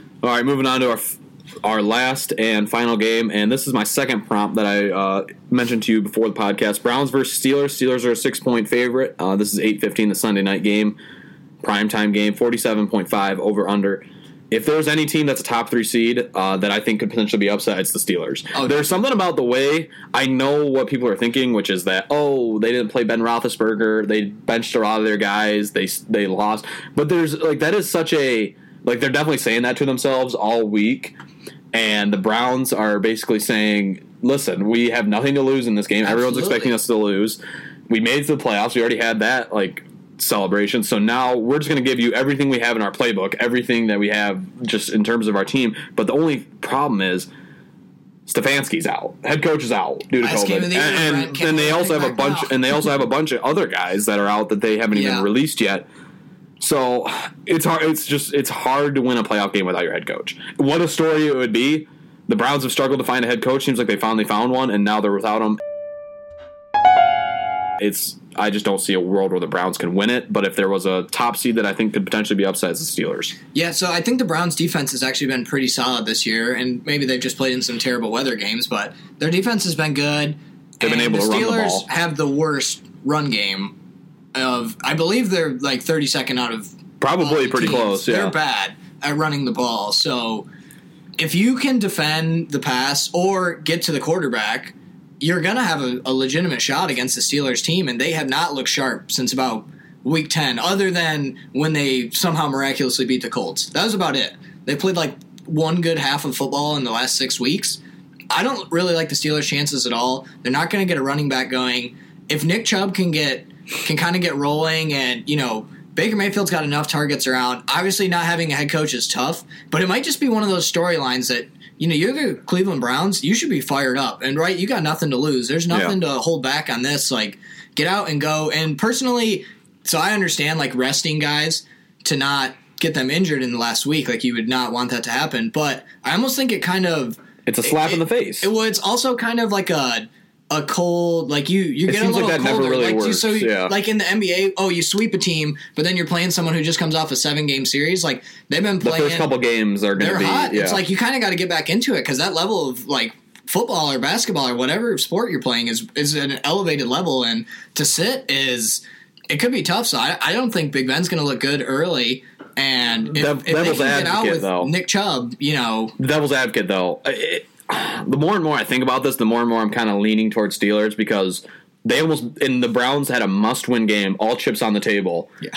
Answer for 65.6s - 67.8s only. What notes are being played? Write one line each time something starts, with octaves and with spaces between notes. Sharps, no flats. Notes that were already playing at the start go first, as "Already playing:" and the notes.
Already playing: D5
G#5
F#5
F5